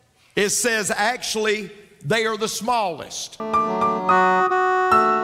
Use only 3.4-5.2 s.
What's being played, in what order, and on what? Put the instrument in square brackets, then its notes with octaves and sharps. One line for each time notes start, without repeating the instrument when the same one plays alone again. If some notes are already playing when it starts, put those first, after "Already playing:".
Already playing: [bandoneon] A3 [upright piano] D6
[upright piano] D6
[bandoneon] F#3
[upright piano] D6
[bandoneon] F#4 [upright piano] D#6
[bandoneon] F#4
[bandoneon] A3 [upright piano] E6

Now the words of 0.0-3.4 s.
It says actually they are the smallest.